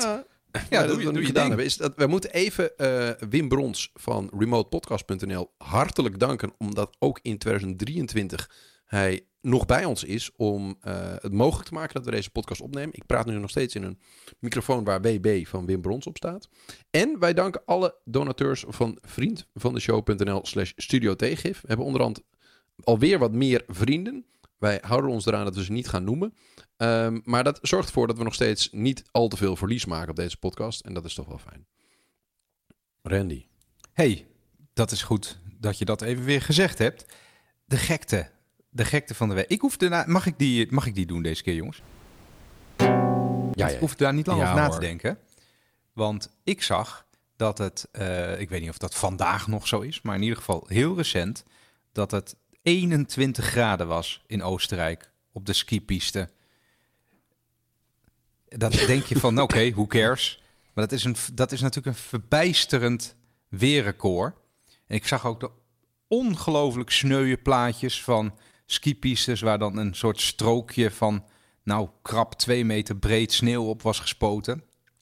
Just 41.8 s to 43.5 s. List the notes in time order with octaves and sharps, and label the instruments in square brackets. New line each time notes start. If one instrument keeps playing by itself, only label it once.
[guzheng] B2 G3 C4 F#4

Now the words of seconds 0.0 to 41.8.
Ja, Ja, ja, doe dat we niet je gedaan hebben. Is dat, we moeten even eh, Wim Brons van remotepodcast.nl hartelijk danken. Omdat ook in 2023 hij nog bij ons is om eh, het mogelijk te maken dat we deze podcast opnemen. Ik praat nu nog steeds in een microfoon waar BB van Wim Brons op staat. En wij danken alle donateurs van vriendvandeshow.nl slash studio. We hebben onderhand alweer wat meer vrienden. Wij houden ons eraan dat we ze niet gaan noemen. Ehm, maar dat zorgt ervoor dat we nog steeds niet al te veel verlies maken op deze podcast. En dat is toch wel fijn. Randy. hey, dat is goed dat je dat even weer gezegd hebt. De gekte. De gekte van de week. Ik hoef daarna, mag, ik die, mag ik die doen deze keer, jongens?